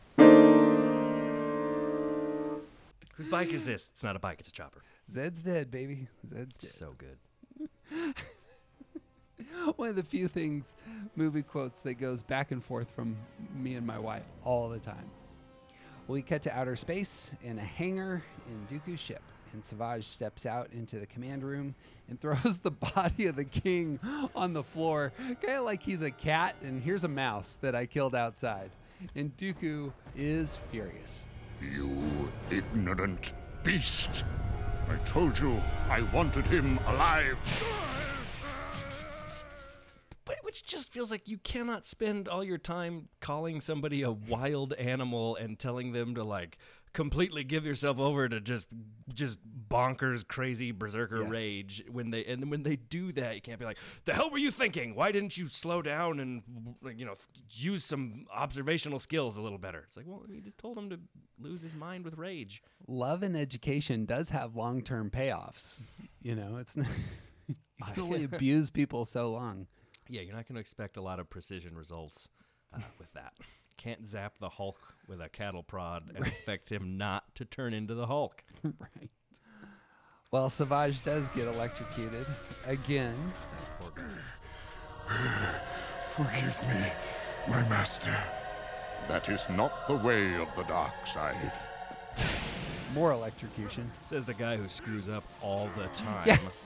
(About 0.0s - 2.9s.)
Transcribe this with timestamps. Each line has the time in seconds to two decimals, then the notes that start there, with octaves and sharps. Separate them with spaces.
0.18 D#3 A3 A#3 D4 D#4 C5